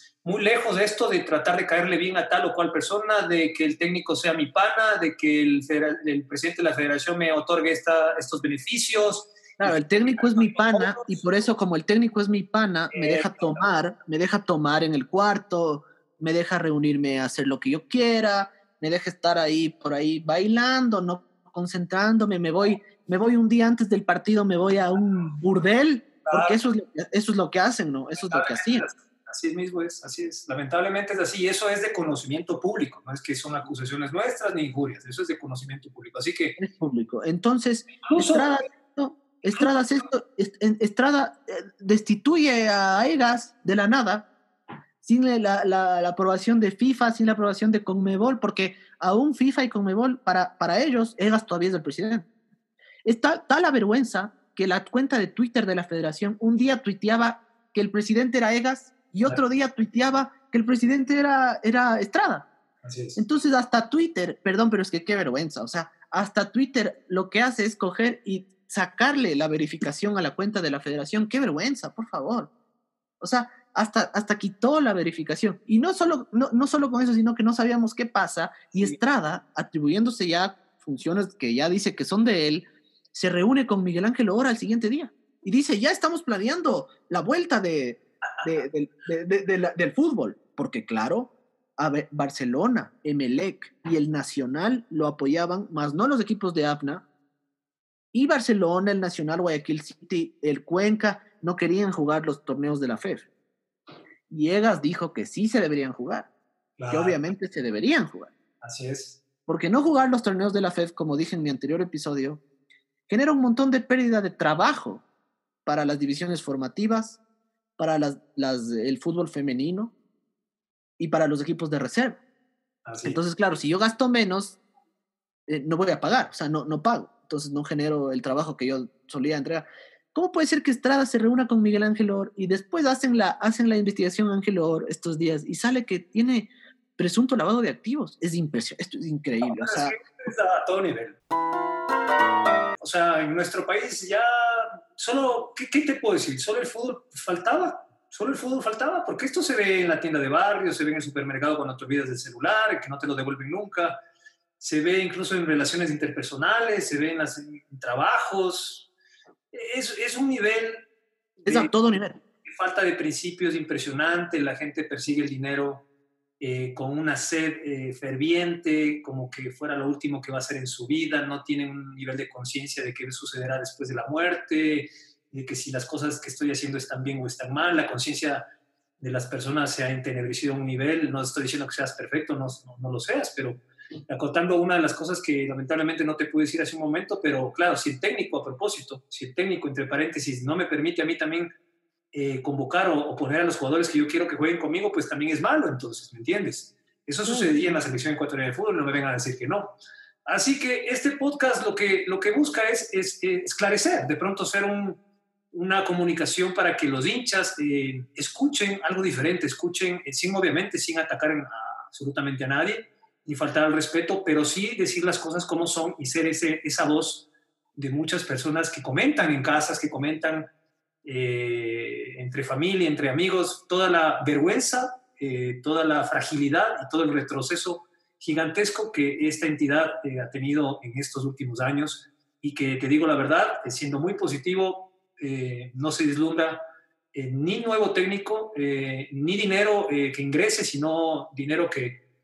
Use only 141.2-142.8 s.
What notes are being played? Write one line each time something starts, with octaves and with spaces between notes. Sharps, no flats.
E3 B5
F4
C4 A#4 C5 F5
B4 D5 F#5 A#5
A2 A#5 C#6
G3 D#5 E5 D6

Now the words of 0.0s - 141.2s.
muy lejos de esto de tratar de caerle bien a tal o cual persona, de que el técnico sea mi pana, de que el, el presidente de la federación me otorgue esta, estos beneficios. Claro, el técnico es mi pana y por eso como el técnico es mi pana, me deja tomar, me deja tomar en el cuarto, me deja reunirme a hacer lo que yo quiera, me deja estar ahí por ahí bailando, no concentrándome, me voy, me voy un día antes del partido, me voy a un burdel, porque eso es lo que, eso es lo que hacen, ¿no? Eso es lo que hacían así mismo es, así es. Lamentablemente es así, y eso es de conocimiento público, no es que son acusaciones nuestras ni injurias, eso es de conocimiento público, así que... Es público. Entonces, Estrada, Estrada, esto, Estrada eh, destituye a EGAS de la nada, sin la, la, aprobación de FIFA, sin la aprobación de Conmebol, porque aún FIFA y Conmebol, para, para ellos, EGAS todavía es el presidente. Está tal la vergüenza que la cuenta de Twitter de la federación un día tuiteaba que el presidente era EGAS y otro día tuiteaba que el presidente era, era Estrada. Entonces hasta Twitter, perdón, pero es que qué vergüenza, o sea, hasta Twitter lo que hace es coger y sacarle la verificación a la cuenta de la federación, qué vergüenza, por favor. O sea, hasta, hasta quitó la verificación. Y no solo, no, no solo con eso, sino que no sabíamos qué pasa. Y Estrada, atribuyéndose ya funciones que ya dice que son de él, se reúne con Miguel Ángel Ora al siguiente día. Y dice, ya estamos planeando la vuelta de, del fútbol, porque claro, a Barcelona, Emelec y el Nacional lo apoyaban, más no los equipos de APNA, y Barcelona, el Nacional, Guayaquil City, el Cuenca, no querían jugar los torneos de la FEF. Y Egas dijo que sí se deberían jugar, que obviamente se deberían jugar. Así es. Porque no jugar los torneos de la FEF, como dije en mi anterior episodio, genera un montón de pérdida de trabajo para las divisiones formativas, para las, las, el fútbol femenino y para los equipos de reserva. Entonces, claro, si yo gasto menos, eh, no voy a pagar, o sea, no, no pago. Entonces no genero el trabajo que yo solía entregar. ¿Cómo puede ser que Estrada se reúna con Miguel Ángel Or y después hacen la, hacen la investigación Ángel Or estos días y sale que tiene presunto lavado de activos. Es impresionante, esto es increíble. o sea, es a todo nivel.